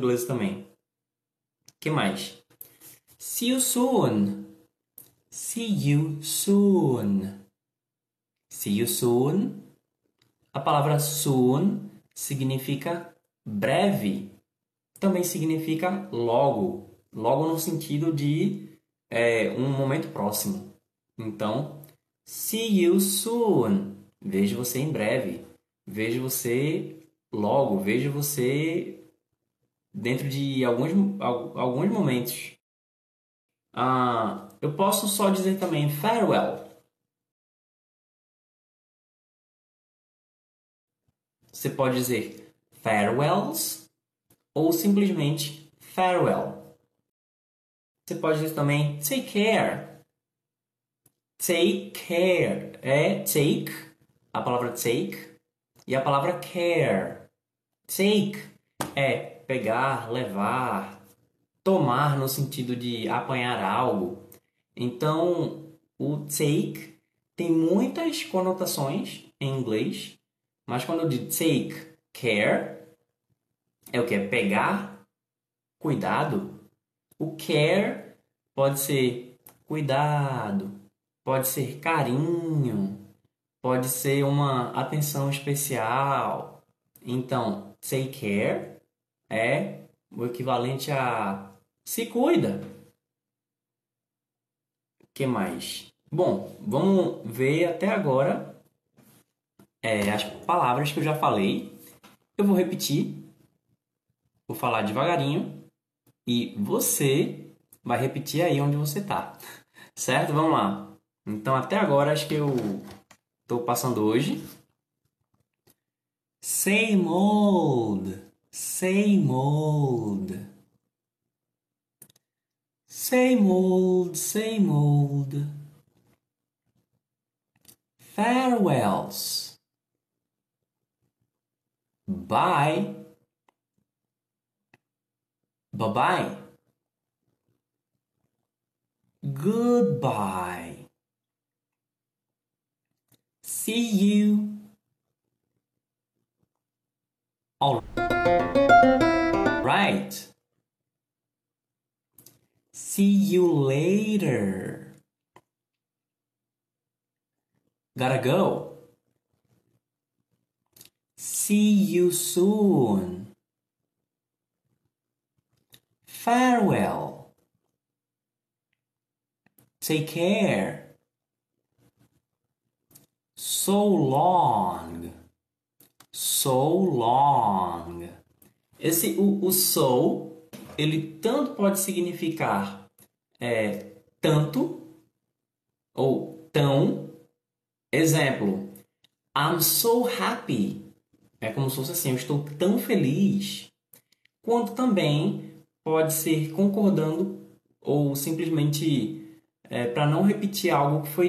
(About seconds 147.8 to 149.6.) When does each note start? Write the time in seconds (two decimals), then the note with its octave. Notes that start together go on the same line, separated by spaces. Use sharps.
147.97 F4
148.10 F4
148.25 F3
148.39 F2
148.55 C#4
148.69 F5
148.83 C4
149.01 E4
149.33 G3
149.46 D4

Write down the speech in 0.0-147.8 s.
inglesa também. que mais? See you soon. See you soon. See you soon. A palavra soon significa breve. Também significa logo. Logo no sentido de é, um momento próximo. Então, see you soon. Vejo você em breve. Vejo você logo. Vejo você dentro de alguns, alguns momentos. Ah, eu posso só dizer também farewell. Você pode dizer farewells ou simplesmente farewell. Você pode dizer também take care. Take care é take a palavra take e a palavra care. Take é pegar, levar, tomar no sentido de apanhar algo. Então, o take tem muitas conotações em inglês, mas quando eu digo take care, é o que? É pegar, cuidado. O care pode ser cuidado, pode ser carinho, pode ser uma atenção especial. Então, take care é o equivalente a se cuida. que mais? Bom, vamos ver até agora é, as palavras que eu já falei. Eu vou repetir, vou falar devagarinho e você vai repetir aí onde você está. Certo? Vamos lá. Então, até agora, acho que eu estou passando hoje. Same old, same old. Same old, same old. Farewells. Bye. Bye bye. Goodbye. See you. All